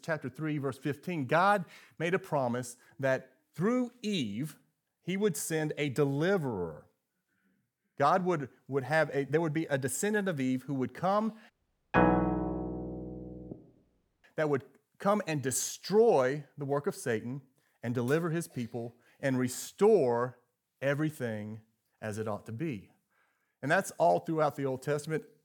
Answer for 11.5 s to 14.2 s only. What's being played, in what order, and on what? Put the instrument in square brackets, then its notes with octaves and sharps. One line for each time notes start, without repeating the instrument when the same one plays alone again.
[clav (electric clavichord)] B1 E3 F#3 G#5